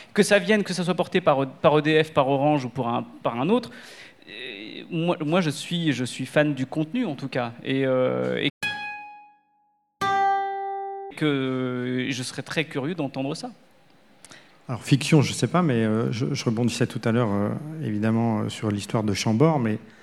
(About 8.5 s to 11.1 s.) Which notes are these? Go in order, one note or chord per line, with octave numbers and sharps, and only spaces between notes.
G#5
G4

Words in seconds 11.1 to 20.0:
que je serais très curieux d'entendre ça. Alors, fiction, je ne sais pas, mais euh, je, je, rebondissais tout à l'heure, évidemment, sur l'histoire de Chambord, mais